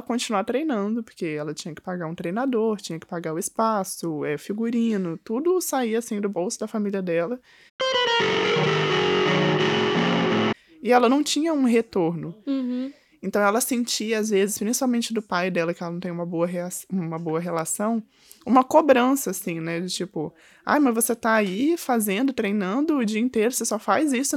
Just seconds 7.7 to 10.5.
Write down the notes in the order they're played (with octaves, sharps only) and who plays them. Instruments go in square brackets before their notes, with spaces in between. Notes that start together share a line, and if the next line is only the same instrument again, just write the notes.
[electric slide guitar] C5
B4
A#4
F#2 G4 A4
G#4 A#4
D#3 F#3
A#4
G4 A4
F#2 F#4 G#4
D#3 F#3
A2 F#4 G#4
F3 A#3 C#4
A2